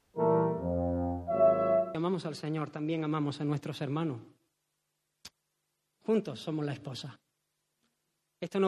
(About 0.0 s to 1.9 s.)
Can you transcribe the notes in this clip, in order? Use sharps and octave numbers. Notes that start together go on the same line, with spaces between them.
A#2 E3 G3 A3 A4 A#4
F2
G#1 F#3 F4 C#5 E5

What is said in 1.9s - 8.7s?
amamos al Señor, también amamos a nuestros hermanos. Juntos somos la esposa. Esto no